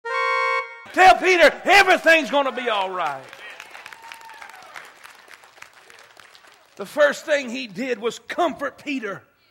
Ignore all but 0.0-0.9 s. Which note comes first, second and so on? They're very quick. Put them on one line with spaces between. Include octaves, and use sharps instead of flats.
A#4 C5 C#6